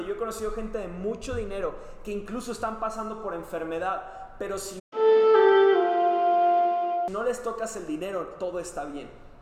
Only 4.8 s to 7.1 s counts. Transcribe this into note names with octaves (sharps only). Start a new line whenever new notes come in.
A4
G4
F4